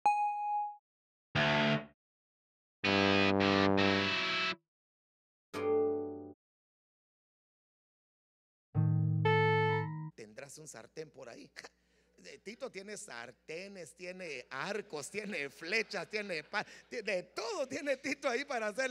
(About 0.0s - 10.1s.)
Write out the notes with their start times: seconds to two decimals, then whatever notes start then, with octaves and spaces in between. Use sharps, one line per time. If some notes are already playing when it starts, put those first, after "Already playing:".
0.06 G#5
1.35 D2
2.85 G2 B3 E4
3.40 E2 D3
3.79 F#3 E4
5.54 G2 F#3 A3 B3 D5 C6
8.74 A2 D#3
9.25 A4
9.69 A#5 B5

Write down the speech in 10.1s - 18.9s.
tendrás un sartén por ahí. Tito tiene sartenes, tiene arcos, tiene flechas, tiene, de todo tiene Tito ahí para hacer